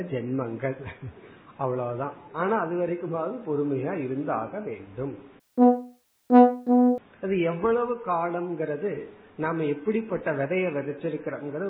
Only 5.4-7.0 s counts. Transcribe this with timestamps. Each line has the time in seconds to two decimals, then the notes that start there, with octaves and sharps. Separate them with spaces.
5.58 B3
6.31 B3
6.67 B3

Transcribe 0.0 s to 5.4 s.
ஜென்மங்கள். அவ்வளவுதான். ஆனா அது வரைக்குமாவது பொறுமையா இருந்தாக வேண்டும்.